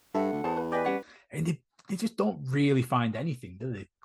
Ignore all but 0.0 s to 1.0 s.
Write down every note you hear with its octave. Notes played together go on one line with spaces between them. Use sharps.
G2 A4 E5 F#5
D2
E2 G#4 C5 A5
B4
G4 B4 D5 D#5 G5 G#5
G3 C#4 C#5 D5 F#5